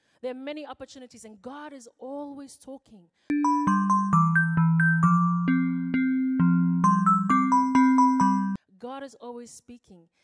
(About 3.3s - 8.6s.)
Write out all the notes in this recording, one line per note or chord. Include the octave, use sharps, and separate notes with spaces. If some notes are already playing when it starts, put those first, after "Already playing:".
Already playing: D4
B5
G3 C6
C6
E3 D6
G6
E3
G6
F3 D6
C4
C4
F3
G3 C6
E6
C4 D6
B5
C4 B5
B5
G3 B5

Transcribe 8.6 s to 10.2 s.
God is always speaking.